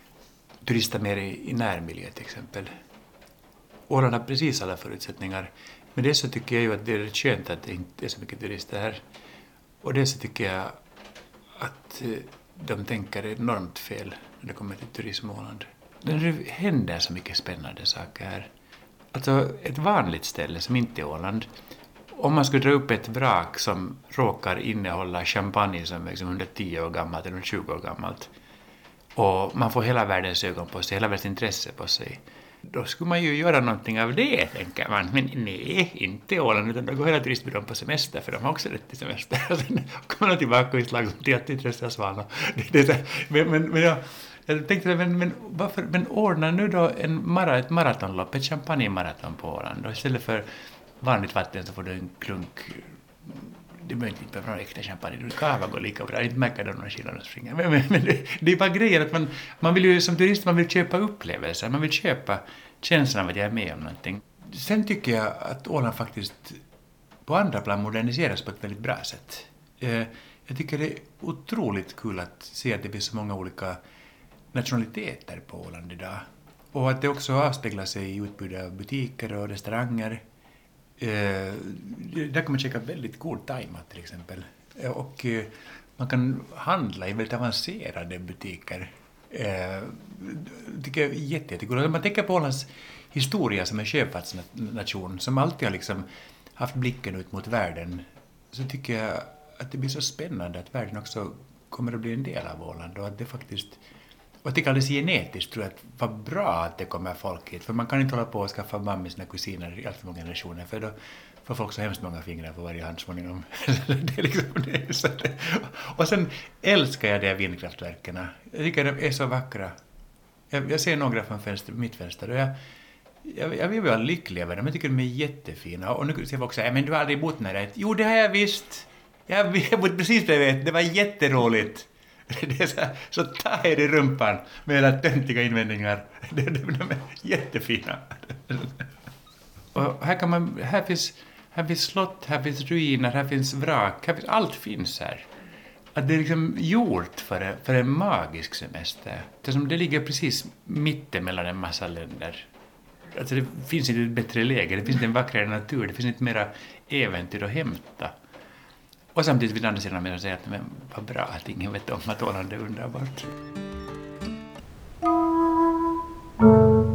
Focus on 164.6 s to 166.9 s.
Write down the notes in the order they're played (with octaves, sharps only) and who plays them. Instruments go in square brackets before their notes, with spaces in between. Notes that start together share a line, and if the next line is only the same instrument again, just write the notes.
[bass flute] E4 [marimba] F5 D#6
[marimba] F#2 A#2 C#3 [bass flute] A3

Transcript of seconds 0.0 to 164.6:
turista mer i, i närmiljö till exempel. Åland har precis alla förutsättningar. Men det så tycker jag ju att det är rätt skönt att det inte är så mycket turister här. Och det så tycker jag att eh, de tänker enormt fel när det kommer till turism Åland. Det händer så mycket spännande saker här. Alltså ett vanligt ställe som inte är Åland, om man skulle dra upp ett vrak som råkar innehålla champagne som är liksom 110 år gammalt eller 20 år gammalt och man får hela världens ögon på sig, hela världens intresse på sig, då skulle man ju göra någonting av det, tänker man. Men nej, inte Åland, utan då går hela turistbyrån på semester, för de har också rätt till semester. Och sen kommer de tillbaka i slag till att intresse svalna. Men, men, men jag, jag tänkte, men, men, varför, men ordna nu då en mara, ett maratonlopp, ett champagnemaraton på Åland, då, istället för vanligt vatten så får du en klunk du behöver inte behöva någon äkta champagne, kava går lika bra, inte märker de någon skillnad men, men, men det, det, är bara grejen att man, man vill ju som turist man vill köpa upplevelser, man vill köpa känslan av att jag är med om någonting. Sen tycker jag att Åland faktiskt på andra plan moderniseras på ett väldigt bra sätt. Eh, jag tycker det är otroligt kul att se att det finns så många olika nationaliteter på Åland idag. Och att det också avspeglar sig i utbudet av butiker och restauranger. Eh, där kan man käka väldigt god thaimat till exempel. Eh, och eh, man kan handla i väldigt avancerade butiker. Eh, tycker jag är jätte, jättekul. Om man tänker på Ålands historia som en sjöfartsnation som alltid har liksom haft blicken ut mot världen så tycker jag att det blir så spännande att världen också kommer att bli en del av Åland och att det faktiskt och jag tycker alldeles genetiskt tror jag att vad bra att det kommer folk hit, för man kan inte hålla på och skaffa barn med sina kusiner i allt för många generationer, för då får folk så hemskt många fingrar på varje hand småningom. det är liksom det. Så det. Och sen älskar jag de här vindkraftverken. Jag tycker de är så vackra. Jag, jag ser några från fönster, mitt fönster och jag, jag, jag vill vara lycklig över dem. Jag tycker de är jättefina. Och nu säger folk så här, men du har aldrig bott nära ett?” Jo, det har jag visst. Jag har bott precis bredvid. Det var jätteroligt. Det är så, här, så ta er i rumpan med era töntiga invändningar. De, de, de är jättefina. Och här, kan man, här, finns, här finns slott, här finns ruiner, här finns vrak, här finns, allt finns här. Att det är liksom gjort för, en, för en magisk semester. Det, som, det ligger precis mittemellan en massa länder. Alltså det finns inte ett bättre läge, det finns inte en vackrare natur, det finns inte mera äventyr att hämta. Och samtidigt vill andra sidan med säga att men vad bra att ingen vet om att Åland är underbart.